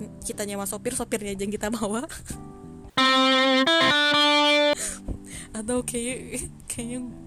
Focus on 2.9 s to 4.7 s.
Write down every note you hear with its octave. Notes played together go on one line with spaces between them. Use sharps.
C4
E4
C4
D4
D4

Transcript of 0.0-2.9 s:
kita nyewa sopir sopirnya aja yang kita bawa.